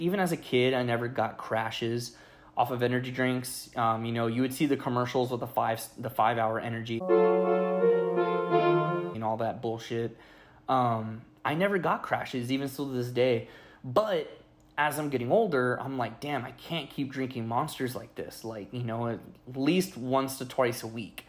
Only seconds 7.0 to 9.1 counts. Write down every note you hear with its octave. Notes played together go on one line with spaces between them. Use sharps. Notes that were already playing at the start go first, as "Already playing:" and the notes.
Already playing: F#3
F4 A4
F4 A4
F3 F#4 A#4
F4 A4
D#3 F4 A4
F3